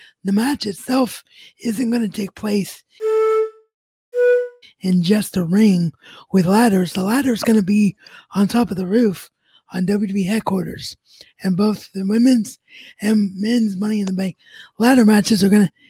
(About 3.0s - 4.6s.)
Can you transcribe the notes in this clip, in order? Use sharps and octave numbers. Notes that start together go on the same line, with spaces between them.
A4
B4